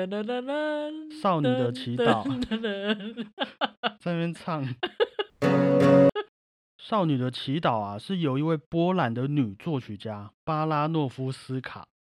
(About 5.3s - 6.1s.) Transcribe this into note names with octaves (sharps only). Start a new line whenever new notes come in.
C#3 F#3 B3 F#4
C#3 F#3 B3 F#4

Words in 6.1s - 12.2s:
少女的祈祷啊，是由一位波兰的女作曲家巴拉诺夫斯卡